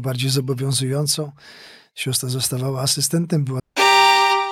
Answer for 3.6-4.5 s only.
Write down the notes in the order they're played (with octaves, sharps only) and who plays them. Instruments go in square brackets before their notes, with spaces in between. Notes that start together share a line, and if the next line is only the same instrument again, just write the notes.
[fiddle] G4 A#5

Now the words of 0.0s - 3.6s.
bardziej zobowiązująco. Siostra zostawała asystentem, była